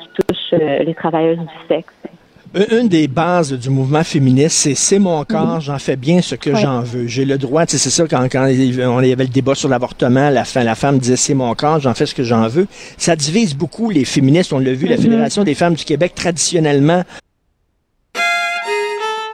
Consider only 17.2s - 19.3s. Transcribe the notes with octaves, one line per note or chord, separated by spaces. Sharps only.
F5 G#5
G#4 A#5
A4